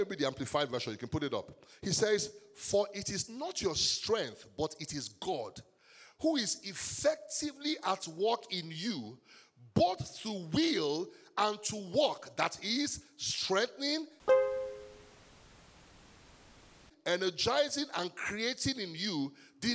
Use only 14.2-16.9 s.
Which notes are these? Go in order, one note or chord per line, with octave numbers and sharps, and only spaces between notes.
G#4 C5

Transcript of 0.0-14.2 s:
read the Amplified version. You can put it up. He says, For it is not your strength, but it is God who is effectively at work in you, both to will and to work, that is, strengthening,